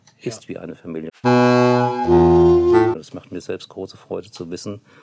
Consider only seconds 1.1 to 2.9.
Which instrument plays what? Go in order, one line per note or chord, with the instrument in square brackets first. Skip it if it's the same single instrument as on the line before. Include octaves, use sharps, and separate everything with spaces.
[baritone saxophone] B2 [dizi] G#5
[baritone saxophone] E2 [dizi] F4
[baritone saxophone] A2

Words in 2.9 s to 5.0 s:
Und es macht mir selbst große Freude zu wissen,